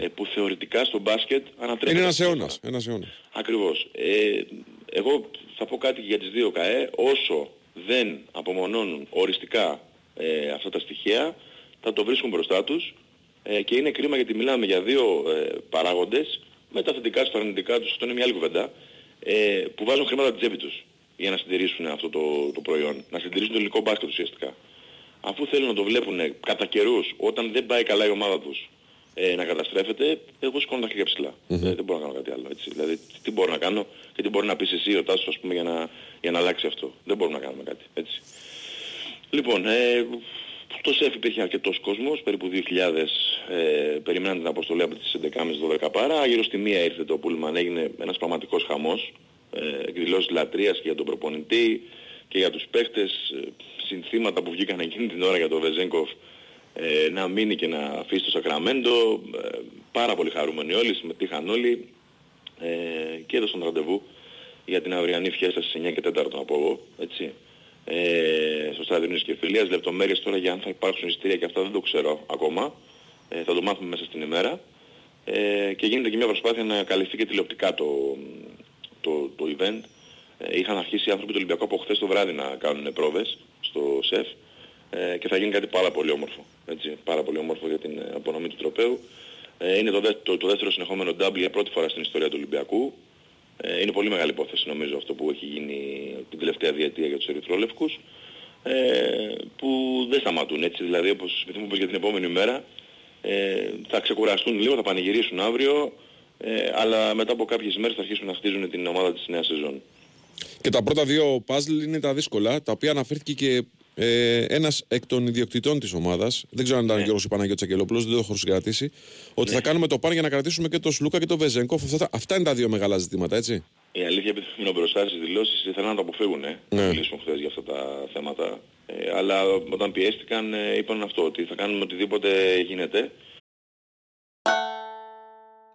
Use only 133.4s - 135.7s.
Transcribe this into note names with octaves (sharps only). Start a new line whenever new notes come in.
A3 F#5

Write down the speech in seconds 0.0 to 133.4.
Ε, που θεωρητικά στο μπάσκετ ανατρέπεται. Είναι ένας αιώνας. Ένας αιώνας. Ακριβώς. Ε, εγώ θα πω κάτι και για τις δύο ΚαΕ. Όσο δεν απομονώνουν οριστικά ε, αυτά τα στοιχεία, θα το βρίσκουν μπροστά τους ε, και είναι κρίμα γιατί μιλάμε για δύο ε, παράγοντες με τα θετικά τους, τα αρνητικά τους, αυτό είναι μια άλλη κουβέντα, ε, που βάζουν χρήματα από την τσέπη τους για να συντηρήσουν αυτό το, το προϊόν, να συντηρήσουν το ελληνικό μπάσκετ ουσιαστικά. Αφού θέλουν να το βλέπουν κατά καιρούς, όταν δεν πάει καλά η ομάδα τους, ε, να καταστρέφεται, εγώ σηκώνω τα χέρια ψηλά. Ε, δεν μπορώ να κάνω κάτι άλλο. Έτσι. Δηλαδή, τι- τι μπορώ να κάνω και τι μπορεί να πεις εσύ ο Τάσος, ας πούμε, για να, για να αλλάξει αυτό. Δεν μπορούμε να κάνουμε κάτι. Έτσι. Λοιπόν, ε, στο ΣΕΦ υπήρχε αρκετός κόσμος, περίπου 2.000 ε, περιμέναν την αποστολή από τις 11.30-12 παρά. Γύρω στη μία ήρθε το πούλμαν, έγινε ένας πραγματικός χαμός. Ε, εκδηλώσεις λατρείας και για τον προπονητή και για τους παίχτες. Ε, συνθήματα που βγήκαν εκείνη την ώρα για τον Βεζέγκοφ ε, να μείνει και να αφήσει το Σακραμέντο. Ε, πάρα πολύ χαρούμενοι όλοι, συμμετείχαν όλοι ε, και έδωσαν ραντεβού για την αυριανή φιέστα στις 9 και 4 να πω εγώ, έτσι. Ε, στο στάδιο Νης και Φιλίας, λεπτομέρειες τώρα για αν θα υπάρξουν εισιτήρια και αυτά δεν το ξέρω ακόμα. Ε, θα το μάθουμε μέσα στην ημέρα. Ε, και γίνεται και μια προσπάθεια να καλυφθεί και τηλεοπτικά το, το, το event. Ε, είχαν αρχίσει οι άνθρωποι του Ολυμπιακού από χθες το βράδυ να κάνουν πρόβες στο ΣΕΦ ε, και θα γίνει κάτι πάρα πολύ όμορφο. Έτσι, πάρα πολύ όμορφο για την ε, απονομή του τροπέου. Ε, είναι το, δε, το, το δεύτερο συνεχόμενο double για πρώτη φορά στην ιστορία του Ολυμπιακού. Ε, είναι πολύ μεγάλη υπόθεση νομίζω αυτό που έχει γίνει την τελευταία διετία για τους Ερυθρόλευκους ε, που δεν σταματούν έτσι δηλαδή όπως θυμούμε πως για την επόμενη μέρα ε, θα ξεκουραστούν λίγο, θα πανηγυρίσουν αύριο ε, αλλά μετά από κάποιες μέρες θα αρχίσουν να χτίζουν την ομάδα της νέας σεζόν. Και τα πρώτα δύο puzzle είναι τα δύσκολα, τα οποία αναφέρθηκε και ε, ένας εκ των ιδιοκτητών της ομάδας. Δεν ξέρω αν ήταν Ναι. ο Γιώργος Παναγιώτη Αγγελόπουλος, δεν το έχω συγκρατήσει. Ότι Ναι. θα κάνουμε το παν για να κρατήσουμε και τον Σλούκα και τον Βεζέγκοφ. Αυτά, τα- αυτά είναι τα δύο μεγάλα ζητήματα, έτσι. Η αλήθεια επειδή ήμουν μπροστά στις δηλώσεις ήθελα να το αποφύγουν ε, Ναι. να μιλήσουν χθες για αυτά τα θέματα. Ε, αλλά όταν πιέστηκαν ε, είπαν αυτό ότι θα κάνουμε οτιδήποτε γίνεται